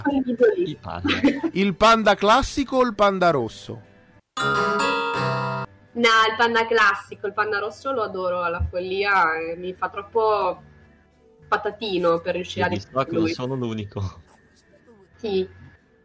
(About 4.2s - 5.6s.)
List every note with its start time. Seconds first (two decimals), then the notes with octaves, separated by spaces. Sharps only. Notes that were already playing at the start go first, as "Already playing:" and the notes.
4.37 C#2 C4 D#6 F6
4.55 E3 G3 G#3
4.79 C#4 A#4 B4 A#5 G#6 E7
5.14 G2 C3 E3